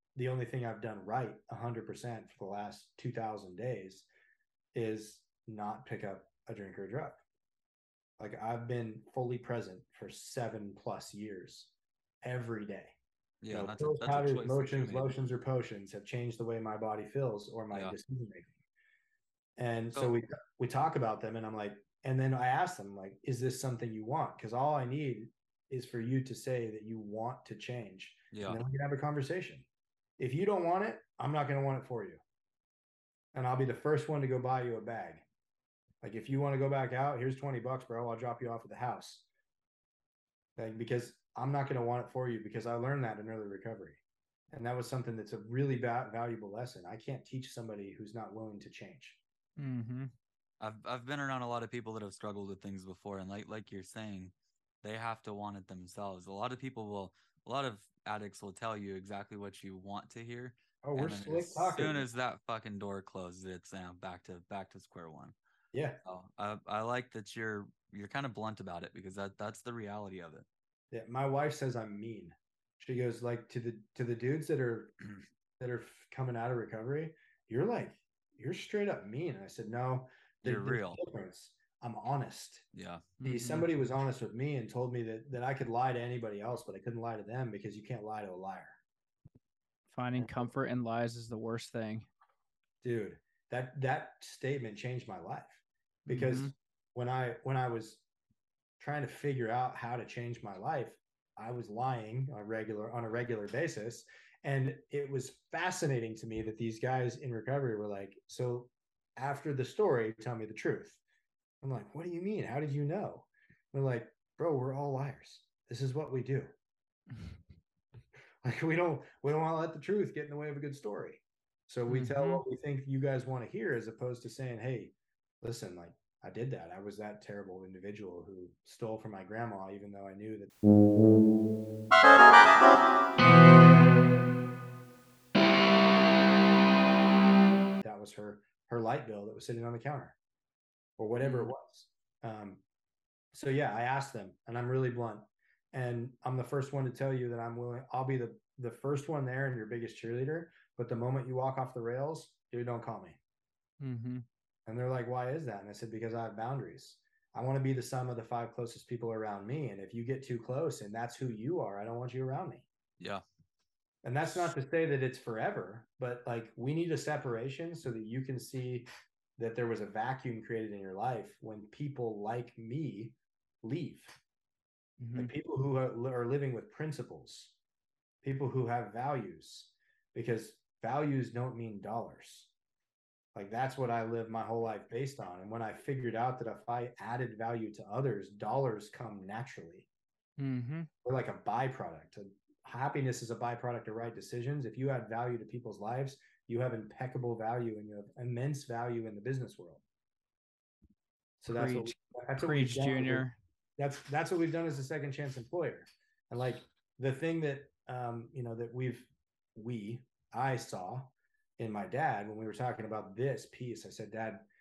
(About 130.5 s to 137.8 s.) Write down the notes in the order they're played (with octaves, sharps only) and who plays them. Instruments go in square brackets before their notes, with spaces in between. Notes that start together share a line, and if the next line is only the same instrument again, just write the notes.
[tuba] G#2
A2
[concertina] E5 F#5 C6 C#6 E6 F6
C#4 A4 C5 D#5 G#5
A#3 F#4 G#4 G#5 F6
G5 A#5 B5 D6 F#6
E5 A5 D#6
C4 C#4 E4 F#4 G4
[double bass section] B2 [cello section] E3 F3 C5 [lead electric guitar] B3
[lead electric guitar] G3 E4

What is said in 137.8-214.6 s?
that was her her light bill that was sitting on the counter, or whatever it was. Um, so yeah, I asked them, and I'm really blunt, and I'm the first one to tell you that I'm willing. I'll be the the first one there and your biggest cheerleader. But the moment you walk off the rails, dude, don't call me. Mm-hmm. And they're like, why is that? And I said, because I have boundaries. I want to be the sum of the five closest people around me. And if you get too close and that's who you are, I don't want you around me. yeah, And that's not to say that it's forever, but like we need a separation so that you can see that there was a vacuum created in your life when people like me leave. Mm-hmm. Like people who are, are living with principles, people who have values, because values don't mean dollars. Like that's what I live my whole life based on. And when I figured out that if I added value to others, dollars come naturally. Mm-hmm. We're like a byproduct. Happiness is a byproduct of right decisions. If you add value to people's lives, you have impeccable value and you have immense value in the business world. So that's what, Preach. that's what we've Preach, done Junior. that's that's what we've done as a second chance employer and like the thing that um you know that we've we i saw in my dad when we were talking about this piece i said dad